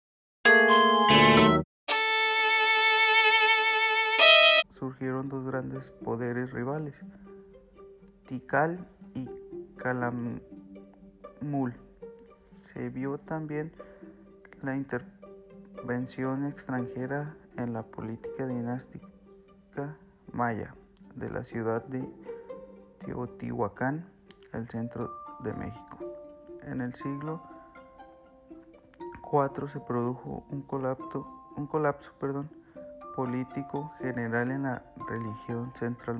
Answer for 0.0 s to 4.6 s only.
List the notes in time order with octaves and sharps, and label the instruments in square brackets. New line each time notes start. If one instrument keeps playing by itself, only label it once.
[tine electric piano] A3 A#3 [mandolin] G#4
[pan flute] C6
[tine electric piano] D2 A#2 [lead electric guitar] A3
[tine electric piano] D#2 D#3 F#3 [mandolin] E5
[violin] A4
D#5 E5